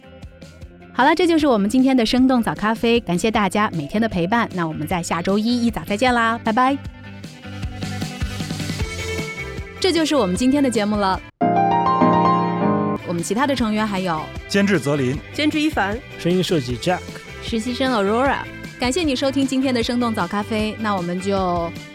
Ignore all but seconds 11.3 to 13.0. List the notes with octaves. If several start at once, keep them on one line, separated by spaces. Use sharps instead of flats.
A#2 F3 G#3 D#4 F5
G5
A#5
C6
A#2 F3 G#3 D#4 C6
A#5
C6
G#2 D#3 G#3 D4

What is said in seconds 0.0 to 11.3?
好了，这就是我们今天的生动早咖啡，感谢大家每天的陪伴。那我们在下周一一早再见啦，拜拜。这就是我们今天的节目了。